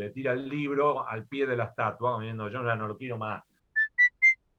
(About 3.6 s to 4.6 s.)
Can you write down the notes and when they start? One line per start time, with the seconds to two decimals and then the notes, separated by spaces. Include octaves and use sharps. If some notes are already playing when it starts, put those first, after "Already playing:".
3.76 A6
3.99 B6
4.22 C7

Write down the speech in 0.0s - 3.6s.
y Le tira el libro al pie de la estatua, diciendo, yo ya no lo quiero más,